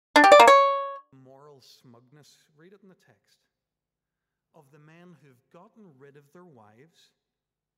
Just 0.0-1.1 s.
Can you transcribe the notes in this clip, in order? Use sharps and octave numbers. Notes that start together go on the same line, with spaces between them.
D4
G4
D5
A#3
C#5